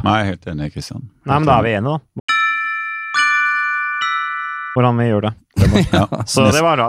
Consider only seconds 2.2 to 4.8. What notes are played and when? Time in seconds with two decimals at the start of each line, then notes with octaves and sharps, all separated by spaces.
2.28 E6 A6 D7 F#7
3.14 D6 F#6 A6 D7 F#7
4.01 E6 B6 F#7